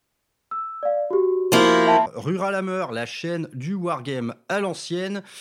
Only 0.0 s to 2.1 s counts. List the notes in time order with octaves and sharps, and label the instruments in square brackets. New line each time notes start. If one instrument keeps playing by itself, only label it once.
[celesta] E6
D5 F5
F#4 G4
[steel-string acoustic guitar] F3 A#3 E4
[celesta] E5 G5 A5